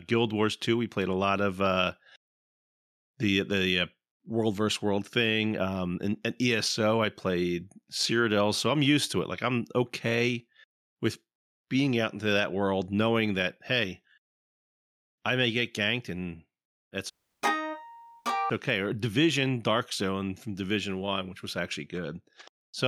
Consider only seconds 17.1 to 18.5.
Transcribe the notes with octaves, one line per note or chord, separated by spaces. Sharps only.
D#4 G#4 D#5 A#5
G4 A#4 D5 D6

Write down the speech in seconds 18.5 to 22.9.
okay. Or Division Dark Zone from Division One, which was actually good. So